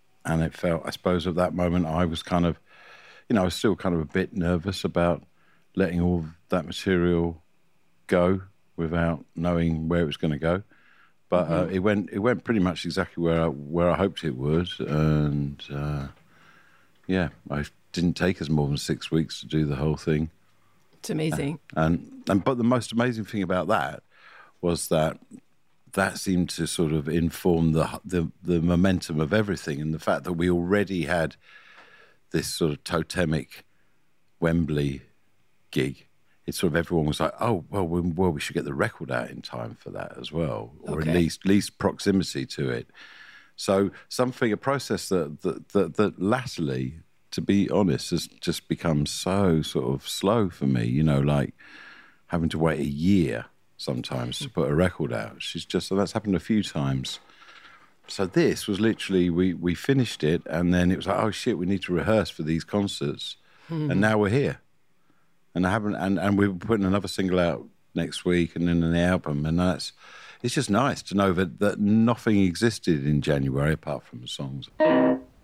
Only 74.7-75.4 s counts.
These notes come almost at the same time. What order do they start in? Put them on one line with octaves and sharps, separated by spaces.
D#4 E3 C3